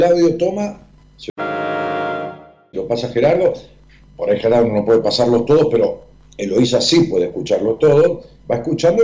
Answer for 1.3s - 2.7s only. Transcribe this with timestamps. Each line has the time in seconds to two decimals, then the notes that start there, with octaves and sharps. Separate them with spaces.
1.38 D2 G#2 D#3 F#3 A#4 F5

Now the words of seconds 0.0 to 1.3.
el audio, toma, se